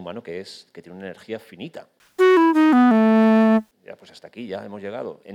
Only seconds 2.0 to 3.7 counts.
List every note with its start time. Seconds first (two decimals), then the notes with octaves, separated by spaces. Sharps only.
2.19 F#4
2.37 E4
2.54 D#4
2.73 B3
2.91 A3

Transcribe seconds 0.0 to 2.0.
humano que, es, que tiene una energía finita.